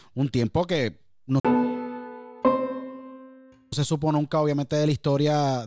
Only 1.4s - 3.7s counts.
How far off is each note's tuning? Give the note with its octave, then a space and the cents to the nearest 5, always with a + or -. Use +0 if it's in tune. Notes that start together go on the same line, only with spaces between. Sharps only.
B3 +0 A4 -20 A5 +0
C4 +0 C5 +0